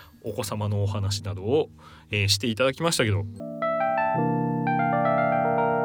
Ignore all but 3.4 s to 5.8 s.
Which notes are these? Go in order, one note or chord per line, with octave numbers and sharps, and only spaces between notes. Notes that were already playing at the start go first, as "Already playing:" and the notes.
Already playing: E3 A#3 D4 D5 E5
E5
G5
A5
C3 E3 A#3 D4
G5
F5
D5
E5
F5
G5
A#4
A#4